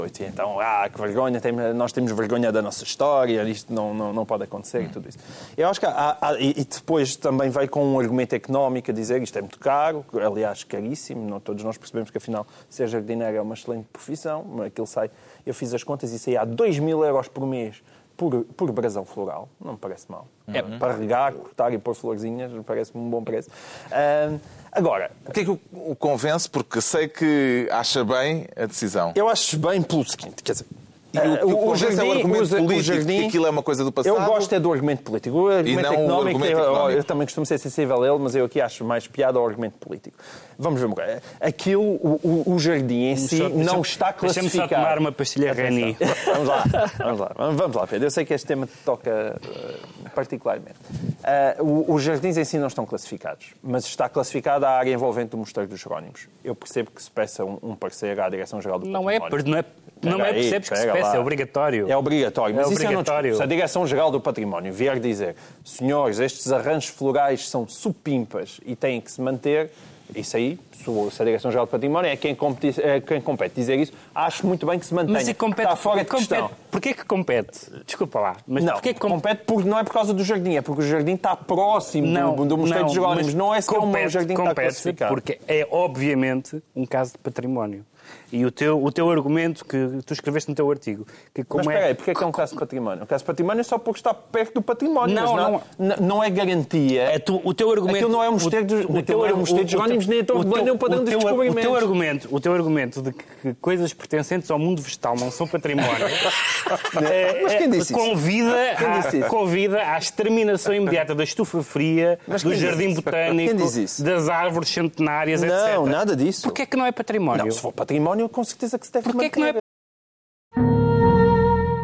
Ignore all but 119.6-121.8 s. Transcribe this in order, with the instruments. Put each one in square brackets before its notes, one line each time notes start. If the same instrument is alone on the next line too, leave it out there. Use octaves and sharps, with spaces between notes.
[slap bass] D1 B3 [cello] A#4
[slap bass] E1 C2 F#3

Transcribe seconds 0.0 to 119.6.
oito. Então, ah, que vergonha, nós temos vergonha da nossa história, isto não, não, não pode acontecer e tudo isso. Eu acho que há, há- e, depois também veio com um argumento económico a dizer isto é muito caro, aliás, caríssimo, não, todos nós percebemos que afinal ser jardineiro é uma excelente profissão, mas aquilo sai, eu fiz as contas e saía a 2 mil euros por mês por, por brasão floral, não me parece mal. É para regar, cortar e pôr florzinhas, parece-me um bom preço. Agora, O que é que o convence? Porque sei que acha bem a decisão. eu acho bem pelo seguinte, quer dizer, E o, ah, o, o, convence é o argumento o- o político, jardim- que aquilo é uma coisa do passado. Eu gosto é do argumento político. O argumento não o económico, argumento eu, económico. eu também costumo ser sensível a ele, mas eu aqui acho mais piada ao argumento político. Vamos ver uma coisa. Aquilo, o, o- o jardim em si, Só- não deixa- está Deixa-me classificado. só tomar uma pastilha Reni. Vamos lá, vamos lá, vamos lá, Pedro. Eu sei que este tema te toca eh, particularmente. O- os jardins em si não estão classificados, mas está classificada a área envolvente do Mosteiro dos Jerónimos. Eu percebo que se peça um, um parecer à Direção-Geral do Não é, não é, não é percebes que se lá. é obrigatório. É obrigatório, mas É isso não obrigatório. discuto. Se a Direção-Geral do Património vier dizer senhores, estes arranjos florais são supimpas e têm que se manter, isso aí, se a Direção-Geral do Património é quem compete, é quem compete dizer isso, acho muito bem que se mantenha. Mas e compete, Está fora de compete, questão. Porquê que compete? Desculpa lá. Mas Não, porquê que compete? compete porque não é por causa do jardim, é porque o jardim está próximo do, do Mosteiro dos Jerónimos. Não é só compete, o jardim que está compete, classificado. Porque é, obviamente, um caso de património. E o teu, o teu argumento que tu escreveste no teu artigo, que como Mas espera é... porque é que é um caso de património? Um caso de património é só porque está perto do património. Não, não, não, não é garantia. É tu, o teu argumento... Aquilo não é um mosteiro dos- não é um Jerónimos, nem a Torre de Belém, nem o padrão dos teu- descobrimentos. O teu argumento, o teu argumento de que coisas pertencentes ao mundo vegetal não são património é- Mas quem é- disse isso? convida, isso? convida à exterminação imediata da estufa fria, Mas do jardim botânico, das árvores centenárias, etc. Não, nada disso. Porquê é que não é património? Não, se for património, com certeza que se deve Porquê é que não é manter.